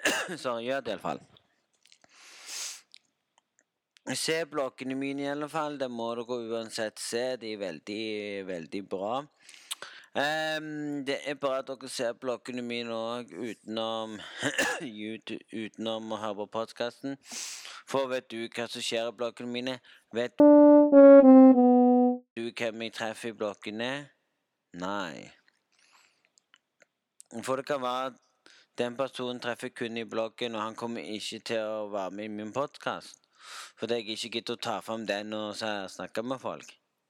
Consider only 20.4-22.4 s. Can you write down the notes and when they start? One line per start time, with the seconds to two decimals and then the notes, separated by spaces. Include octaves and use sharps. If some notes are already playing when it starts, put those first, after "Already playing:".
Already playing: D4
20.93 C#4
21.23 C4
21.55 B3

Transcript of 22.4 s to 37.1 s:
du hvem jeg treffer i bloggene? Nei. For det kan være at den personen treffer kun i bloggen, og han kommer ikke til å være med i min podkast. Fordi jeg ikke gidder å ta fram den og snakke med folk.